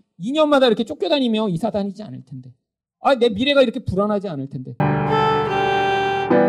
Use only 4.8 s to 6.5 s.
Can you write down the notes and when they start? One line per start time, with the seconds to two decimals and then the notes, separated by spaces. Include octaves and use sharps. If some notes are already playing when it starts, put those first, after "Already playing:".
Already playing: E1 D2 D3 G3
5.08 A4
5.48 G4
6.30 E3 G3 B3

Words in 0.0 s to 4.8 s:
2년마다 이렇게 쫓겨다니며 이사 다니지 않을 텐데. 아, 내 미래가 이렇게 불안하지 않을 텐데.